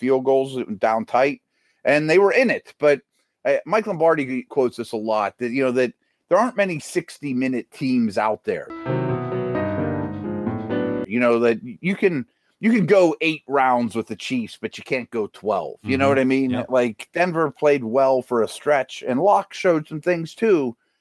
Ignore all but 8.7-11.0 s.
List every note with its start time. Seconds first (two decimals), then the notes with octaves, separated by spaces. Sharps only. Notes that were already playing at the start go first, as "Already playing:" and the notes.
Already playing: E4 E5
8.86 C3 D#3 F#3
9.09 B2
9.32 F#3 B3
9.55 G2 D#4 D#5
9.78 D3 G3 A#3 D4
10.00 G#2
10.24 F3 G#3
10.47 A2
10.70 F#3 B3 D4